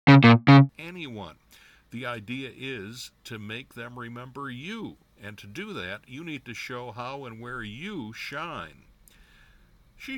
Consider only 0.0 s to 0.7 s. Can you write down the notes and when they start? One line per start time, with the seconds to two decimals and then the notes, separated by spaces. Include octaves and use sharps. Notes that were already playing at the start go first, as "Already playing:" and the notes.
0.08 C#3
0.24 A#2
0.48 C#3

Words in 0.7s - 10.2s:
anyone. The idea is to make them remember you, and to do that, you need to show how and where you shine. She